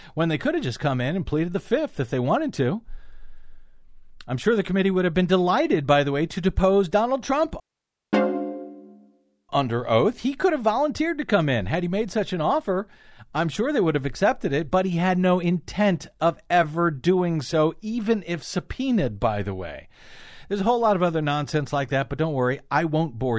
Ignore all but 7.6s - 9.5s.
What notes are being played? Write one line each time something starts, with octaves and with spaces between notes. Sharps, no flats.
G#3 C#4 D4 F#4 C5 F5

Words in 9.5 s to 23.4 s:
under oath. He could have volunteered to come in had he made such an offer. I'm sure they would have accepted it, but he had no intent of ever doing so, even if subpoenaed, by the way. There's a whole lot of other nonsense like that, but don't worry, I won't bore